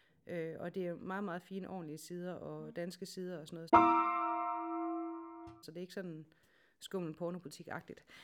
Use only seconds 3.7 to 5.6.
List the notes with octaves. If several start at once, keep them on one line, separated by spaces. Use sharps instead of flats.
E4 F5 A#5 C6 D6 E6